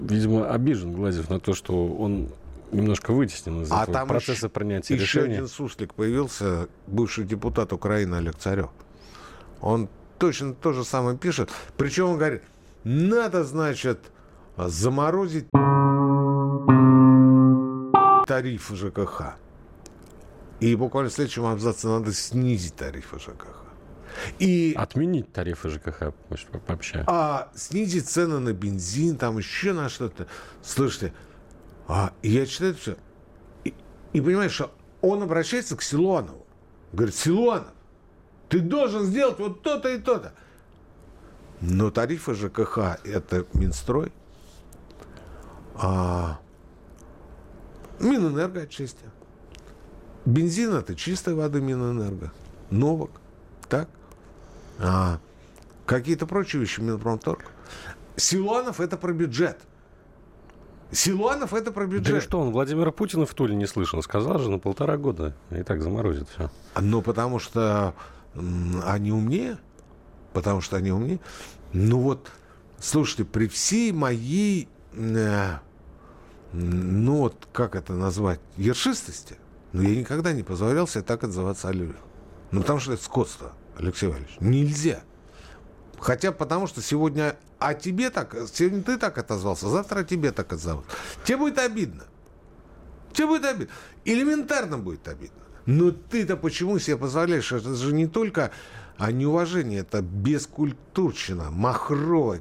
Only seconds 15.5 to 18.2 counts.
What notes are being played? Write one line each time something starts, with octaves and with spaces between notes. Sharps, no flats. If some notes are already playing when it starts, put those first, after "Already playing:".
C#3
C3
G4